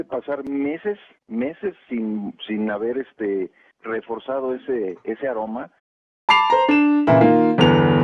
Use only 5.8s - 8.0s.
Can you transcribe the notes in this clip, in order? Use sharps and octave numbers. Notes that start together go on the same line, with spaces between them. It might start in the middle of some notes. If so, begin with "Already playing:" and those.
A5 B5 D6 C7 F7
C5 A#5
D4 E7
A#2 C#3 E3 E4
D#3 A#3 F4
G1 E2 B3 F7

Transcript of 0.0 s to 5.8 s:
pasar meses, meses sin, sin haber este reforzado ese, ese aroma